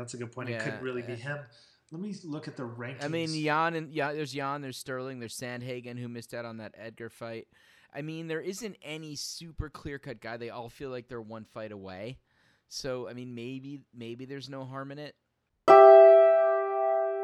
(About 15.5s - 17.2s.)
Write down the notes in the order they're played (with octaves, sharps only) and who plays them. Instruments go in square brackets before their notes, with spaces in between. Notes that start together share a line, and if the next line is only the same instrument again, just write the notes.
[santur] G4 E5